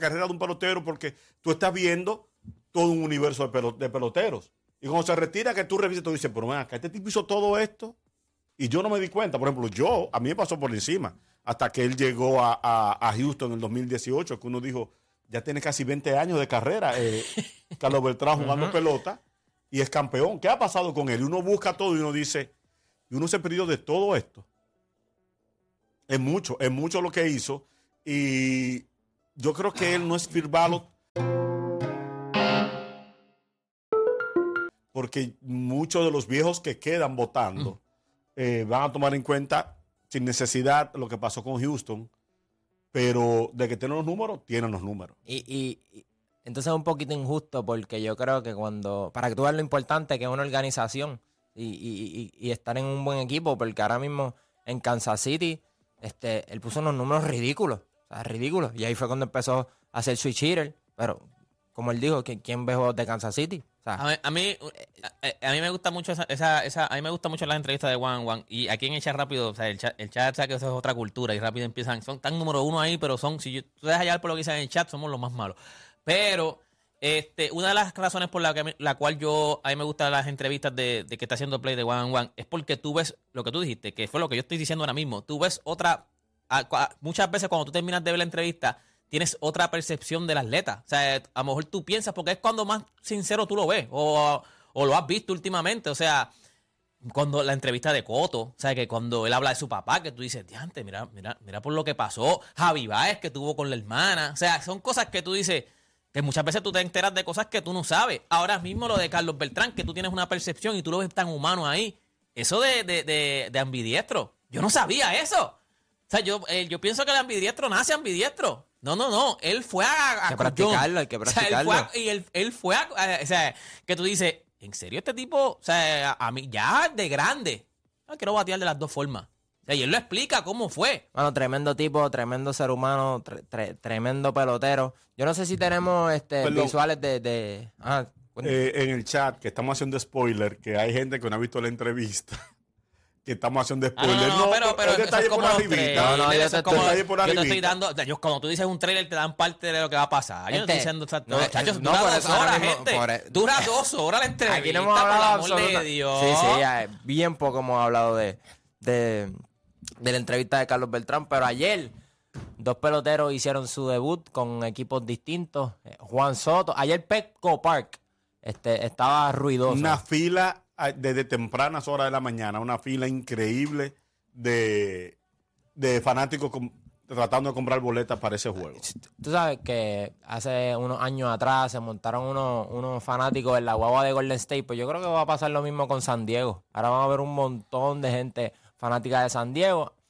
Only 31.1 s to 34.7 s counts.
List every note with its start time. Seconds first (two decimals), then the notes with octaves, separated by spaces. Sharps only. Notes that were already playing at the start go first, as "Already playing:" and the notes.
31.16 B2 F3 C4
31.81 C#3 D#4
32.35 C3 G#3 F5
33.93 A4
34.07 B4
34.20 F6
34.36 F4
34.56 F6